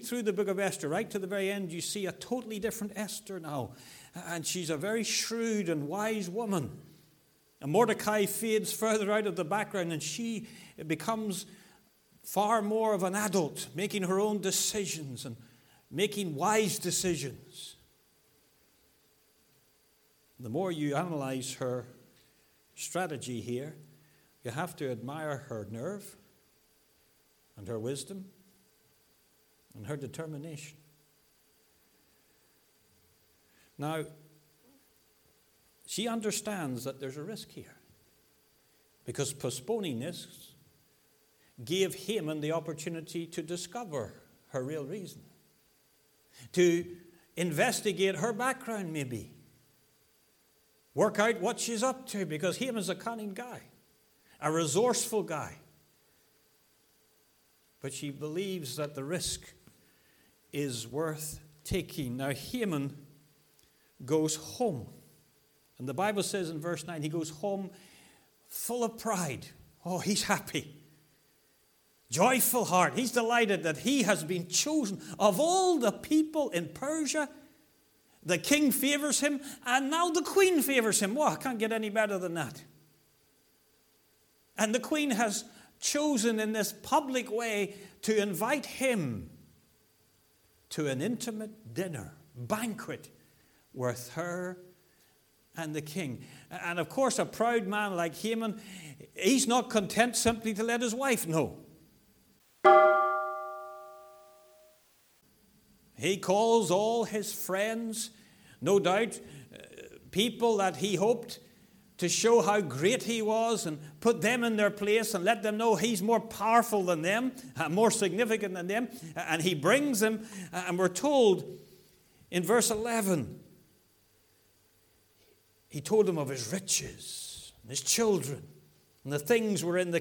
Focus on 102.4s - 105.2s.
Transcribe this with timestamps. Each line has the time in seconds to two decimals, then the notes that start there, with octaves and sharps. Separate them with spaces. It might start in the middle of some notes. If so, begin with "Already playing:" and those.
102.65 F#4 D#5 G5 D6 F6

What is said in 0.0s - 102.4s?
through the book of Esther, right to the very end, you see a totally different Esther now. And she's a very shrewd and wise woman. And Mordecai fades further out of the background, and she becomes far more of an adult, making her own decisions and making wise decisions. The more you analyze her strategy here, you have to admire her nerve and her wisdom and her determination. Now, she understands that there's a risk here because postponing this gave Haman the opportunity to discover her real reason, to investigate her background, maybe, work out what she's up to because Haman is a cunning guy, a resourceful guy but she believes that the risk is worth taking. Now, Haman goes home. And the Bible says in verse 9, he goes home full of pride. Oh, he's happy. Joyful heart. He's delighted that he has been chosen. Of all the people in Persia, the king favors him, and now the queen favors him. Well, I can't get any better than that. And the queen has chosen in this public way to invite him to an intimate dinner, banquet with her and the king. And of course, a proud man like Haman, he's not content simply to let his wife know.